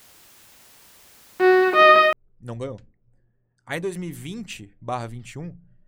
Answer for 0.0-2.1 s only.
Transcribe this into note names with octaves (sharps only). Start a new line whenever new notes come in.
F#4
D#5